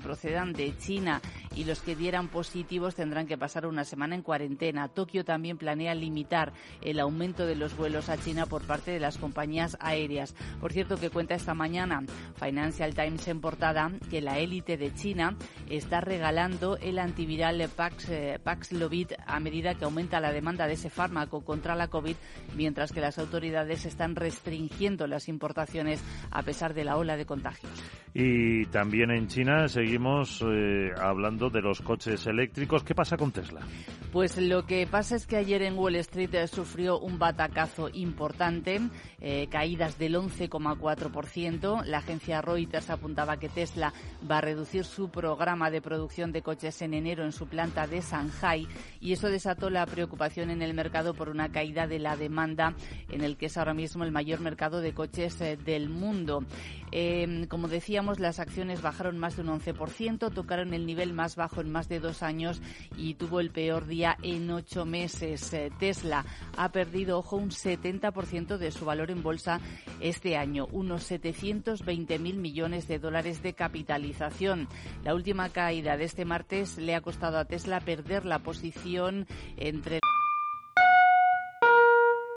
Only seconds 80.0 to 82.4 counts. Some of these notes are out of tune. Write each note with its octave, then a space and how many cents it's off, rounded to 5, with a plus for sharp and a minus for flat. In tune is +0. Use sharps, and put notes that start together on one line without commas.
D6 +30
F#5 -25
A#4 +25